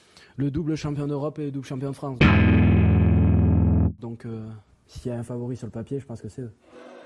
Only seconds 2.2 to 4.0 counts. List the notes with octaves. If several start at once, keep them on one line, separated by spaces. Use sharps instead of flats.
E2 G#2 B2 D3